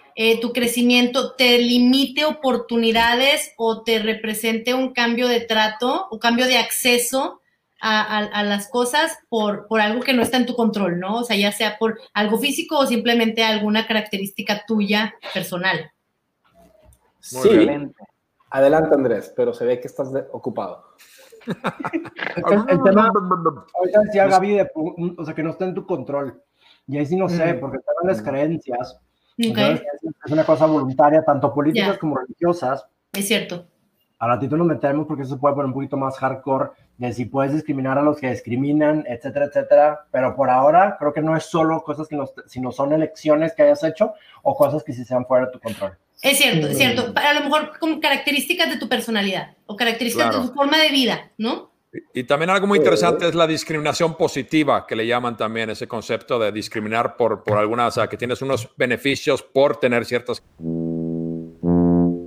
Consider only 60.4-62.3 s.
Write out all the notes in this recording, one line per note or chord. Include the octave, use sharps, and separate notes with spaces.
E2
F2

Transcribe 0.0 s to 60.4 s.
eh, tu crecimiento, te limite oportunidades o te represente un cambio de trato o cambio de acceso a, a- a las cosas por, por algo que no está en tu control, ¿no? O sea, ya sea por algo físico o simplemente alguna característica tuya personal. Muy Sí, adelante Andrés, pero se ve que estás ocupado. El, el tema, ahorita decía Gaby, de, o sea, que no está en tu control. Y ahí sí no sé, Mm. porque están las creencias. Ok, Entonces, es una cosa voluntaria, tanto políticas como religiosas. es cierto. A ratito nos metemos porque eso se puede poner un poquito más hardcore de si puedes discriminar a los que discriminan, etcétera, etcétera. Pero por ahora creo que no es solo cosas que nos, sino son elecciones que hayas hecho o cosas que sí sean fuera de tu control. Es cierto, es cierto. A lo mejor como características de tu personalidad o características Claro. de tu forma de vida, ¿no? Y y también algo muy interesante es la discriminación positiva, que le llaman también ese concepto de discriminar por, por alguna, o sea, que tienes unos beneficios por tener ciertas